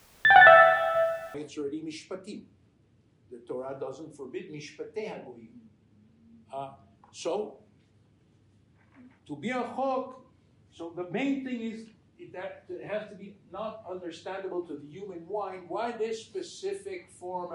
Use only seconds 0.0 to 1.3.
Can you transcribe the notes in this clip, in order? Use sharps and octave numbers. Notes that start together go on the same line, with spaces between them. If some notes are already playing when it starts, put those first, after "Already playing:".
A6
G5
F#5
A6
E5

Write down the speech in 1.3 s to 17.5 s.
It's already mishpatim. The Torah doesn't forbid mishpatei hagoyim. Uh, so, to be a chok, so the main thing is that it has to be not understandable to the human mind why this specific form